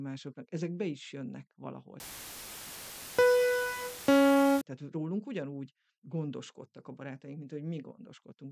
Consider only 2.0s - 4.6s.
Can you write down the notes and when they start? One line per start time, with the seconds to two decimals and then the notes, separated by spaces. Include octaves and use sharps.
3.18 B4
4.08 C#4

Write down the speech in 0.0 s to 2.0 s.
másoknak, ezek be is jönnek valahol.